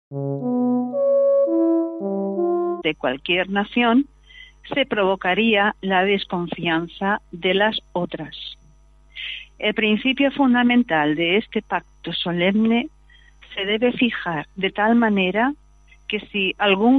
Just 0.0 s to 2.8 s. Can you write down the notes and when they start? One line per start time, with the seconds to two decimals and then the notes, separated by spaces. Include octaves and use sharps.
0.12 C#3
0.41 B3
0.94 C#5
1.47 E4
2.01 G3
2.36 F4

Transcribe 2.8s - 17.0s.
de cualquier nación, se provocaría la desconfianza de las otras. El principio fundamental de este pacto solemne se debe fijar de tal manera que si algún